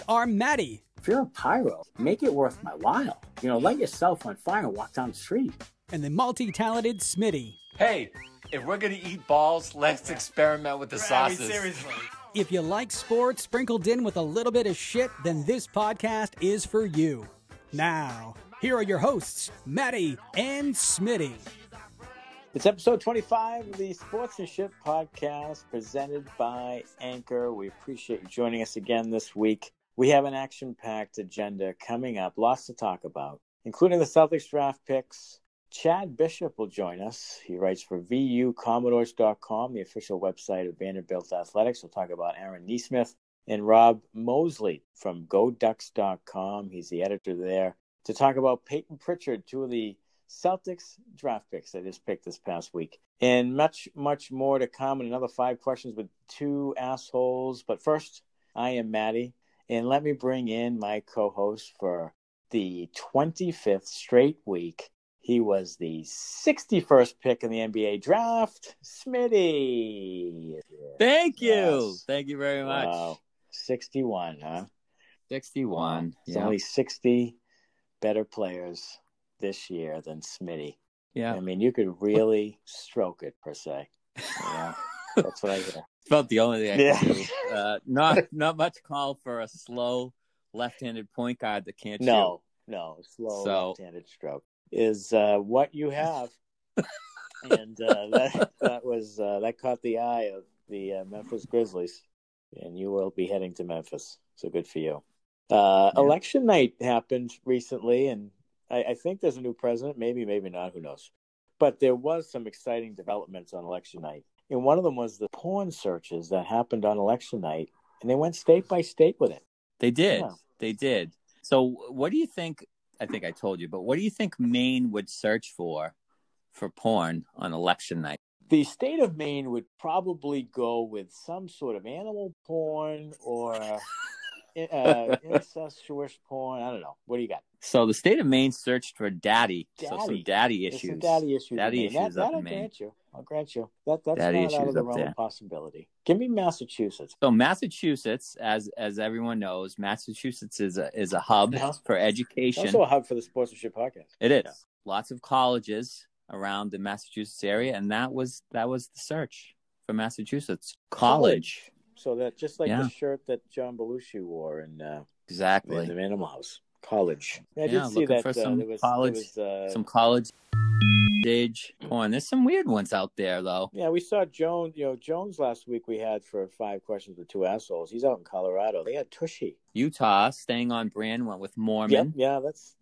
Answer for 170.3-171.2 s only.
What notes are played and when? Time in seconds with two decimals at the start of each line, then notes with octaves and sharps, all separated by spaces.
170.53 A2
170.82 G#3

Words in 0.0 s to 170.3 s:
are Maddie, If you're a pyro, make it worth my while. You know, light yourself on fire and walk down the street. and the multi talented Smitty. Hey, if we're gonna eat balls, let's experiment with the sauces. Seriously. If you like sports sprinkled in with a little bit of shit, then this podcast is for you. Now, here are your hosts, Maddie and Smitty. It's episode 25 of the Sportsmanship podcast presented by Anchor. We appreciate you joining us again this week. We have an action packed agenda coming up, lots to talk about, including the Celtics draft picks. Chad Bishop will join us. He writes for VUCommodores.com, the official website of Vanderbilt Athletics. We'll talk about Aaron Nesmith and Rob Mosley from GoDucks.com. He's the editor there to talk about Payton Pritchard, two of the Celtics draft picks I just picked this past week. And much, much more to come. And another five questions with two assholes. But first, I am Maddie. And let me bring in my co host for the 25th straight week. He was the 61st pick in the NBA draft, Smitty. Thank you. Yes. Thank you very much. Wow. 61, huh? 61. It's Yeah. only 60 better players this year than Smitty. yeah. I mean, you could really stroke it per se. Yeah, that's what I hear. About the only thing I Yeah. can do. Uh, not not much call for a slow left-handed point guard that can't No, no, slow So- left-handed stroke is uh, what you have, and uh, that that was uh, that caught the eye of the uh, Memphis Grizzlies, and you will be heading to Memphis. So good for you. Uh, Yeah. Election night happened recently, and I, I think there's a new president. Maybe, maybe not. Who knows? But there was some exciting developments on election night, and one of them was the porn searches that happened on election night, and they went state by state with it. They did. Yeah. They did. So, what do you think? I think I told you, but what do you think Maine would search for for porn on election night? the state of Maine would probably go with some sort of animal porn or uh, incestuous porn. I don't know. What do you got? So, the state of Maine searched for daddy. So, some Daddy. daddy issues. some daddy issues. Daddy in Maine. issues that, up that I'll grant you. I'll grant you. That that's Daddy not out of the realm there. of possibility. Give me Massachusetts. So Massachusetts, as as everyone knows, Massachusetts is a is a hub Yeah. for education. It's Also a hub for the Sportsmanship podcast. It is Yeah. lots of colleges around the Massachusetts area, and that was that was the search for Massachusetts college. So that just like Yeah. the shirt that John Belushi wore in, uh, Exactly. in the Animal House. College. I Yeah, did see looking that for uh, some there was, college- was, uh, Some college